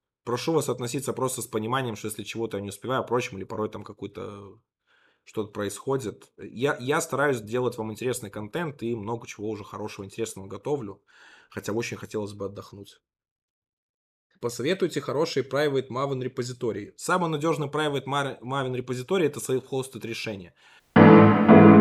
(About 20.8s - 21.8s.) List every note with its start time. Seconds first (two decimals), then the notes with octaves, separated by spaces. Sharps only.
20.96 A1 G#2 E3 A3 D4
21.49 G#2 E3 G#3 C#4 E4